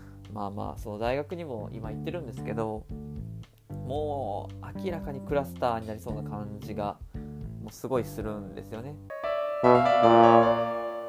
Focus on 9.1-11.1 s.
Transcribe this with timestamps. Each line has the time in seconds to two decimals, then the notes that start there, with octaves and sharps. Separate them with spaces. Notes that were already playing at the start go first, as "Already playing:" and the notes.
Already playing: C#5 D#5
9.23 D5 E5
9.64 B2 E5
9.75 F5
9.85 D5 E5
10.03 A#2 D5
10.23 C#5
10.43 D5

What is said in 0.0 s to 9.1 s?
まあまあその大学にも今行ってるんですけどもう明らかにクラスターになりそうな感じがもうすごいするんですよね。